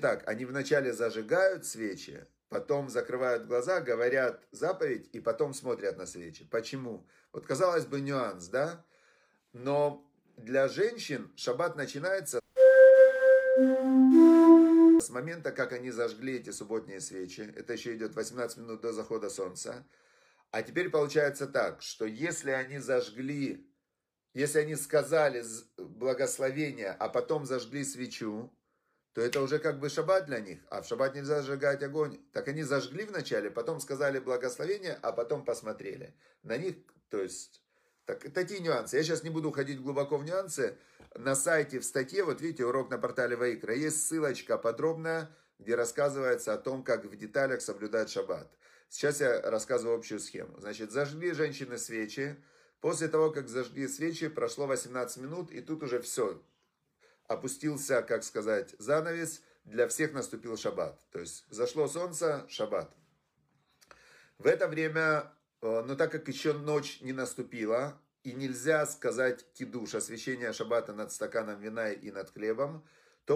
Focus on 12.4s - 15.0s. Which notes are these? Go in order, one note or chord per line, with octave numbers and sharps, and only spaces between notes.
C5
C5
C4
E4
E4